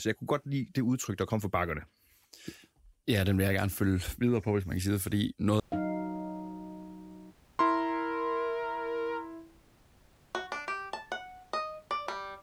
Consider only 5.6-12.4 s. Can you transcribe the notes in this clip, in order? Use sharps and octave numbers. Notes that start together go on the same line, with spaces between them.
F#3 D#4 F5
E4 A#4 C6
F#4
D4
G4
A5
F#5
D#5
D5
G3